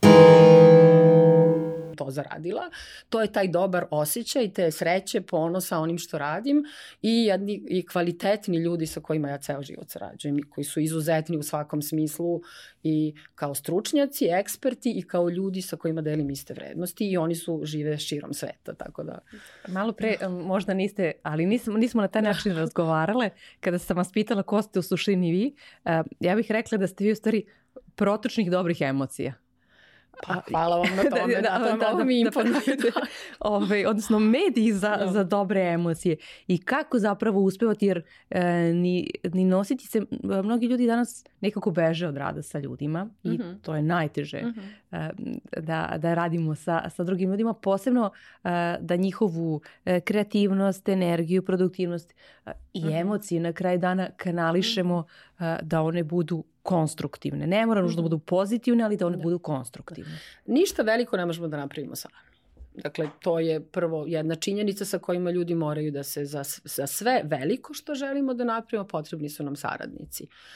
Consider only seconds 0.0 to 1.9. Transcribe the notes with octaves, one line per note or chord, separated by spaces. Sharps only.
D#3 E3 G#3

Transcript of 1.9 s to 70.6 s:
to zaradila, to je taj dobar osjećaj, te sreće, ponosa onim što radim i, jedni, i kvalitetni ljudi sa kojima ja ceo život sarađujem i koji su izuzetni u svakom smislu i kao stručnjaci, eksperti i kao ljudi sa kojima delim iste vrednosti i oni su žive širom sveta, tako da... Malo pre, možda niste, ali nismo, nismo na taj da. način razgovarale, kada sam vas pitala ko ste u suštini vi, ja bih rekla da ste vi u stvari protočnih dobrih emocija. Pa, hvala vam na da, tome, da, da, da, da, da, mi da, da, ovaj, odnosno mediji za, da. za dobre emocije i kako zapravo uspevati jer e, ni, ni nositi se, mnogi ljudi danas nekako beže od rada sa ljudima i mm -hmm. to je najteže mm -hmm. e, da, da radimo sa, sa drugim ljudima, posebno e, da njihovu e, kreativnost, energiju, produktivnost e, i mm -hmm. emocije na kraj dana kanališemo e, da one budu konstruktivne. Ne mora nužno da budu pozitivne, ali da one da. budu konstruktivne. Da. Ništa veliko ne možemo da napravimo sami. Dakle, to je prvo jedna činjenica sa kojima ljudi moraju da se za, za sve veliko što želimo da napravimo, potrebni su nam saradnici.